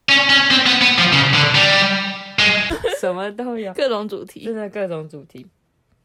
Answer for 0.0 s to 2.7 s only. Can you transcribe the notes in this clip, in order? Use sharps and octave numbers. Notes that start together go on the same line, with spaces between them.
C#4
C#4
C4
B3
B3
F3
C#3
D3
G3
G#3